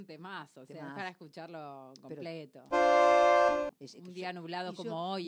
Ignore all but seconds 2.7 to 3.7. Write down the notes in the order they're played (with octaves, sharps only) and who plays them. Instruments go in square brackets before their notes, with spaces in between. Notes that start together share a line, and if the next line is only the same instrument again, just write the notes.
[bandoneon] D4 F4 C5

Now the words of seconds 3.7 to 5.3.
Es- un yo- día nublado como yo- hoy.